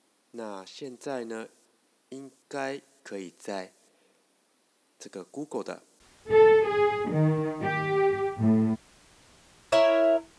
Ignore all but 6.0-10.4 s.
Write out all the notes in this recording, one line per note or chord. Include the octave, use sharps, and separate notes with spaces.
A4
G#4
D#3
G4
A2
E4 A#4 C#5 E5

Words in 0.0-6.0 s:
那现在呢，应该可以在 这个 Google 的